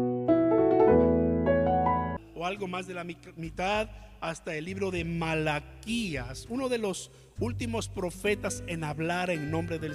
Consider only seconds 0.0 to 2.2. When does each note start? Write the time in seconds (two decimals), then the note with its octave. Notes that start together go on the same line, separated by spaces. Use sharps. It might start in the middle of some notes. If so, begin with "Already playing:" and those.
Already playing: B2 B3 F#4
0.28 E4
0.51 A4
0.58 F#4
0.71 F#4
0.80 A4
0.87 E2 E3 A3 B4
1.46 C#5
1.66 F#5
1.86 B5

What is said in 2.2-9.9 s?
o algo más de la mitad hasta el libro de Malaquías, uno de los últimos profetas en hablar en nombre del